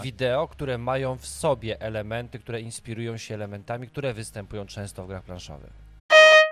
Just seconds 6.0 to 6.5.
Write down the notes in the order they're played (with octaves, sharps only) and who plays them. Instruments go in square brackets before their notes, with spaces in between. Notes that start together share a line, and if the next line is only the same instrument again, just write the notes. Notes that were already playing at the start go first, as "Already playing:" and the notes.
[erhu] D#5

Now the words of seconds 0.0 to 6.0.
wideo, które mają w sobie elementy, które inspirują się elementami, które występują często w grach planszowych.